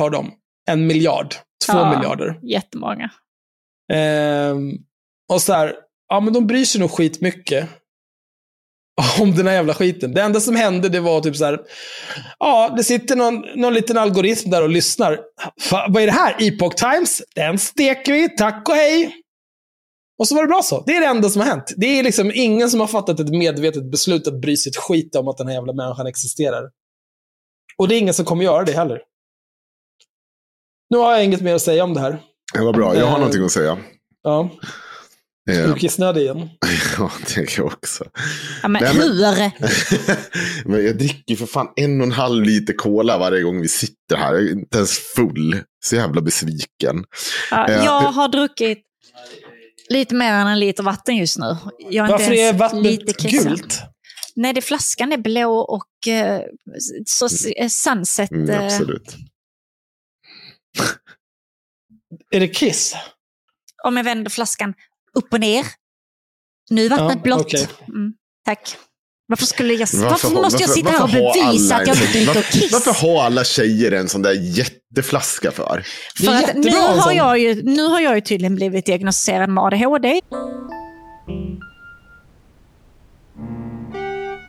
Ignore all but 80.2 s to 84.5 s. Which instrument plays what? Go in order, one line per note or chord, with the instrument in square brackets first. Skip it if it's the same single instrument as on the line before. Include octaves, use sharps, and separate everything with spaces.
[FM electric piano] B3 C#4 B4 C5 D5 E5
E4 A5
D2 F3 G3
F6
[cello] D2 A#2
[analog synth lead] G4 [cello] F#5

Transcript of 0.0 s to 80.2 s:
har de? En miljard? Två Ja. miljarder? Jättemånga. Ehm, och så här, ja men de bryr sig nog skitmycket om den här jävla skiten. Det enda som hände det var typ så här, ja det sitter någon, någon liten algoritm där och lyssnar. Fa, vad är det här? Epoch Times? Den steker vi, tack och hej. Och så var det bra så. Det är det enda som har hänt. Det är liksom ingen som har fattat ett medvetet beslut att bry sig ett skit om att den här jävla människan existerar. Och det är ingen som kommer göra det heller. Nu har jag inget mer att säga om det här. Det var bra, jag har Eh, någonting att säga. Ja, Eh, du kissnödig igen? ja, det är jag också. Ja, men Nej, men- hur? Men jag dricker för fan en och en halv liter cola varje gång vi sitter här. Jag är inte ens full. Så jävla besviken. Ja, Eh, jag har druckit lite mer än en liter vatten just nu. Jag är Varför inte är vattnet gult? Nej, det flaskan är blå och eh, så eh, sunset... Mm, eh, absolut. Är det kiss? om jag vänder flaskan upp och ner. Nu är vattnet Ja, blått. okej. Mm, tack. Varför, skulle jag, varför, Varför måste jag varför- sitta här och bevisa att jag inte dricker varför, kiss? Varför har alla tjejer en sån där jätteflaska för? För att nu, har jag ju, nu har jag ju tydligen blivit diagnostiserad med ADHD